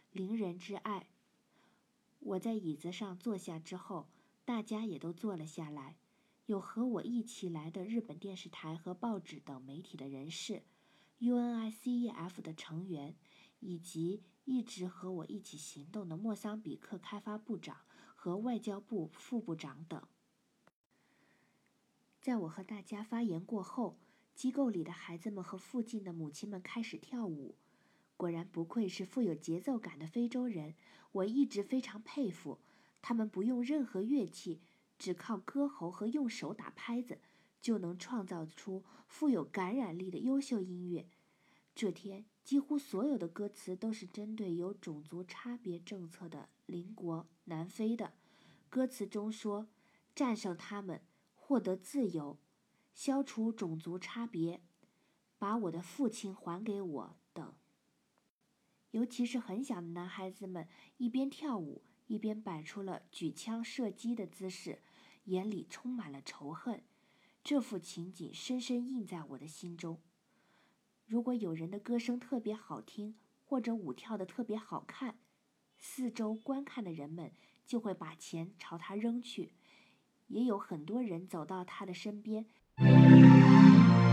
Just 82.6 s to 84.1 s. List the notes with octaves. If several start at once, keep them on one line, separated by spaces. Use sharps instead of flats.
C3 E3 G3 C4 A5
A#5
C6
A#2 F3 A#3 C6